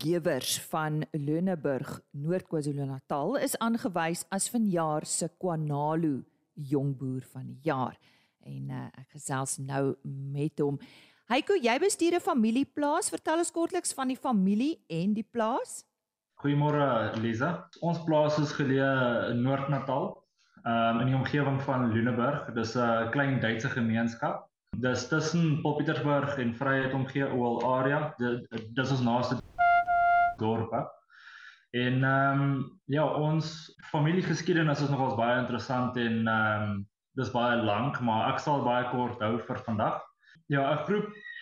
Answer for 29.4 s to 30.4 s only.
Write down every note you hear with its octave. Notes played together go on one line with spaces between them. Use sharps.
F5
F5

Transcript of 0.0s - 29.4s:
Gewers van Löneburg, Noord-KwaZulu-Natal, is aangewys as vanjaar se Kwanalu Jongboer van die jaar. En uh, ek gesels nou met hom. Heiko, jy bestuur 'n familieplaas. Vertel ons kortliks van die familie en die plaas. Goeiemôre Lisa. Ons plaas is geleë in Noord-Natal, um, in die omgewing van Lüneburg. Dis 'n klein Duitse gemeenskap. Dis tussen Popietersburg en Vryheid omgewing area. Dis ons naaste